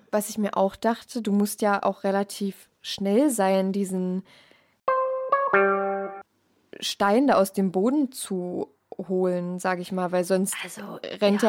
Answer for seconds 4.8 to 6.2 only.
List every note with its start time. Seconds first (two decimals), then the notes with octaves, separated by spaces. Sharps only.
4.88 C5
5.32 C#5
5.53 G3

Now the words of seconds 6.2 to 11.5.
Stein da aus dem Boden zu holen, sage ich mal, weil sonst Also, rennt ja.